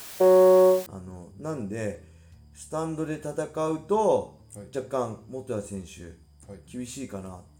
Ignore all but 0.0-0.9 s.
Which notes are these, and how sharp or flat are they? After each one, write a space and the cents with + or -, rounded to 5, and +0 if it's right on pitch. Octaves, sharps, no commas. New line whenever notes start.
F#3 +0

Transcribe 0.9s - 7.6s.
あのなんでスタンドで戦うと、はい。若干元谷選手はい。厳しいかな。